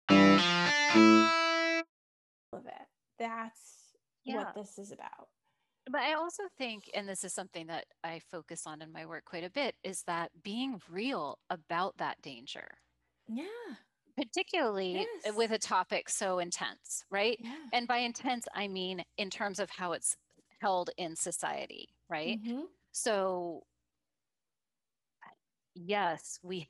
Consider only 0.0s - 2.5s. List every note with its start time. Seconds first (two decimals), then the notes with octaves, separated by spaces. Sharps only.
0.10 G2 E3
0.38 F3
0.66 D4
0.90 F4
0.94 A2 E4